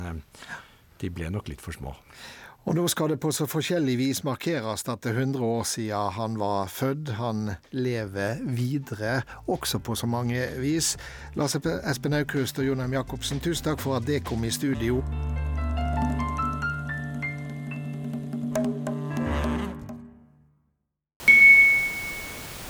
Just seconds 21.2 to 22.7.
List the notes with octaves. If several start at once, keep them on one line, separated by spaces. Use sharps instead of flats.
C#7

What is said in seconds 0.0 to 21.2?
eh, de ble nok litt for små. Og nå skal det på så forskjellig vis markeres at det er 100 år siden han var født. Han lever videre, også på så mange vis. Lars Espen Aukrust og Jonheim. Jacobsen, tusen takk for at det kom i studio.